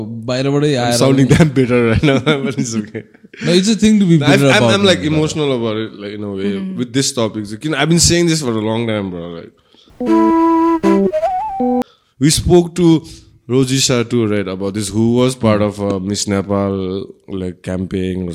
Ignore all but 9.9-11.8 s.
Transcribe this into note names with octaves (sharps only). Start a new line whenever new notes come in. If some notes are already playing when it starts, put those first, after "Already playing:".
B3
A3 E4
G3 E4
F#4
D#5
E5
G5
F#5
A5
G5
B3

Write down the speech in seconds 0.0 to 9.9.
बाहिरबाटै आएर साउन्डिङ द्याट बेटर होइन No, it's a thing to be bitter I'm, about. I'm like man. emotional about it, like in a way, with this topic. So, I've been saying this for a long time, bro. Like,